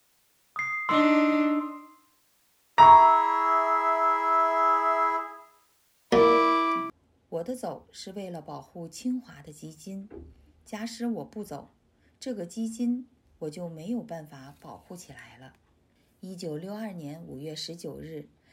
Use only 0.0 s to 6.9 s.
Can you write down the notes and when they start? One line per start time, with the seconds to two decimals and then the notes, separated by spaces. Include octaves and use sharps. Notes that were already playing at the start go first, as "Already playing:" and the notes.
0.56 D#6 C7
0.89 D4 D#4 C6 E6 C7
2.78 E4 G#4 E5 A#5 C#6
6.13 A#2 E4 D6